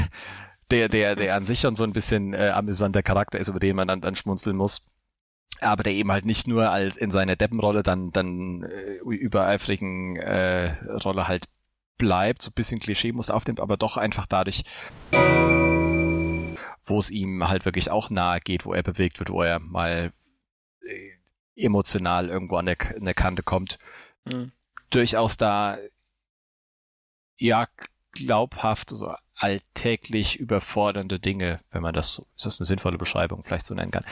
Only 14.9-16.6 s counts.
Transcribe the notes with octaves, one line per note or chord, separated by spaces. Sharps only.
E2 C#3 F#3 B4 D#5 D7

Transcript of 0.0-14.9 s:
der, der, der an sich schon so ein bisschen äh, amüsanter Charakter ist, über den man dann, dann schmunzeln muss. Aber der eben halt nicht nur als in seiner Deppenrolle dann, dann äh, übereifrigen äh, Rolle halt bleibt, so ein bisschen Klischeemuster aufnimmt, aber doch einfach dadurch,